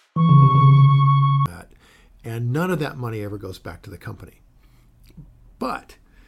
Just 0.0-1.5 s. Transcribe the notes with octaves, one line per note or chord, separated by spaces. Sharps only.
E3 C#6
C#3
C3
C#3